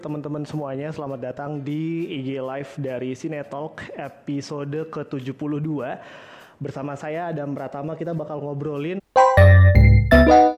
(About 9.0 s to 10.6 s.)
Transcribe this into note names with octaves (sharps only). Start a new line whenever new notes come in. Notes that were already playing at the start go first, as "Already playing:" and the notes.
C5 G5 B5 C6
F#2 D5 A6 A#6
C2 G#2 C7
C#2 B3 E5 A6
D#4 B4 D#5 F#5